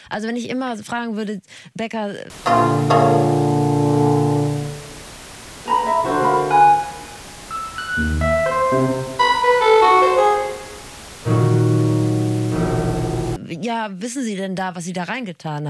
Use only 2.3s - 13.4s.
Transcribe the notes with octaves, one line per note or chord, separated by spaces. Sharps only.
A#2 D3 E3 G3 F4
G#3 A#3 C#5
B4 A#5 B5
E5 A#5
D3 F#4 C5
A#4 F5 B5
G#5 F#6
E6
F#6
D#2
E5
C5
C3
B5
B4
A4
F#4
C5
G#4
A#2 D#3 F#3 G3 F#4
E1 A#1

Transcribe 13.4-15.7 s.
ja, wissen Sie denn da, was Sie da reingetan